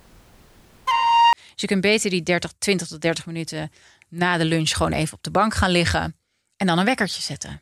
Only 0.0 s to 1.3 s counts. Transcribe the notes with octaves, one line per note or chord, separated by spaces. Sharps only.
C6
A#5